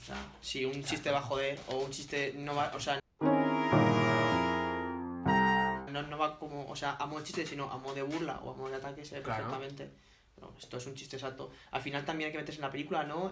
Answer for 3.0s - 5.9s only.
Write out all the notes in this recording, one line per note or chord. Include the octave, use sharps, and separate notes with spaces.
D#3 C4 C#4 E4 G#4 A#4
G1 A#2 D#3
F2
C2 A4 G5 A#5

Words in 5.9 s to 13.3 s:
no, no va como, o sea, a modo de chiste, sino a modo de burla o a modo de ataque, se ve Claro. perfectamente. No, esto es un chiste exacto. Al final también hay que meterse en la película, ¿no?